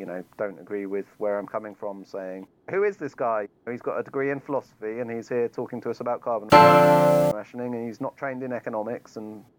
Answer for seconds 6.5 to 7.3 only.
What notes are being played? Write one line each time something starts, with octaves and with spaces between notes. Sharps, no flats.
D3 F3 C4 D4